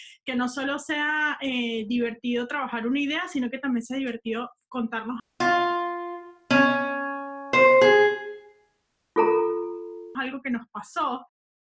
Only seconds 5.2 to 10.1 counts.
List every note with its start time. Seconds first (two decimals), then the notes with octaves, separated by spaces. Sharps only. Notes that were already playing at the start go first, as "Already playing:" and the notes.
5.40 F4
6.50 C#4
7.53 C5
7.81 G#4
9.16 F4 A4 A#5